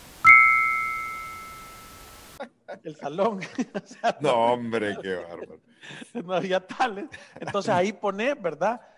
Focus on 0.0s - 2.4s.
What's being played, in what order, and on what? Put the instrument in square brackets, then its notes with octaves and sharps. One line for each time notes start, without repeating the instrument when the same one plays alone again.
[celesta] E6 C7 C#7